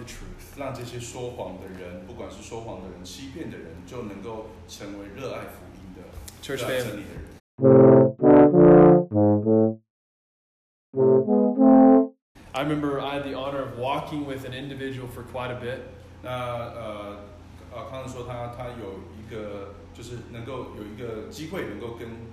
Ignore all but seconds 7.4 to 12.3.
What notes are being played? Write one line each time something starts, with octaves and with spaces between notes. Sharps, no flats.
A2 C3
B2 D3
D3 F3
G#2
A2
A2 C3
G#3 B3
A3 C4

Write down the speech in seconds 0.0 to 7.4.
truth. 让这些说谎的人，不管是说谎的人、欺骗的人，就能够成为热爱福音的、Church 热爱 family. 真理的人。